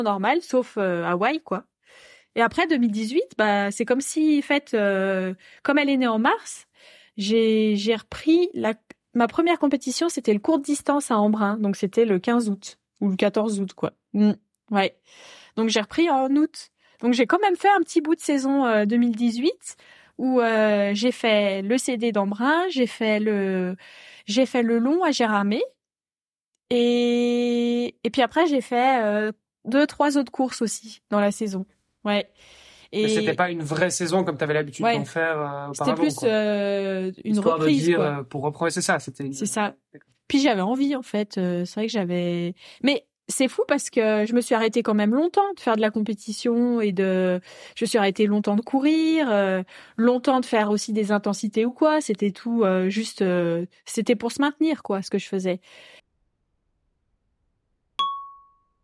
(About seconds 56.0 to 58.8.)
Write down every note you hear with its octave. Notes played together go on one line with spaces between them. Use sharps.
C#6